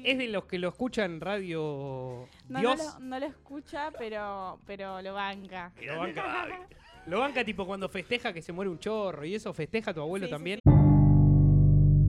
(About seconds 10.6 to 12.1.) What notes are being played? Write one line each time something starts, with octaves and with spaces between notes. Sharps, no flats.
G1 B2 D4